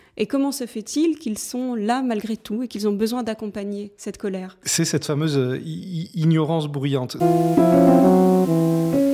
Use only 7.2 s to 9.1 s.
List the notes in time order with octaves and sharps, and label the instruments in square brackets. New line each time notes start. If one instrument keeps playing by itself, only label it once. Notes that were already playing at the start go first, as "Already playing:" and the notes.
Already playing: [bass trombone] E3 [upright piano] F4
[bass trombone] F3 [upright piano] E4
[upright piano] C#4
C4
[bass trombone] F#3
E3
[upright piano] C#4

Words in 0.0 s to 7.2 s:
et comment se fait-il qu'ils sont là malgré tout et qu'ils ont besoin d'accompagner cette colère? C'est cette fameuse euh, ignorance bruyante.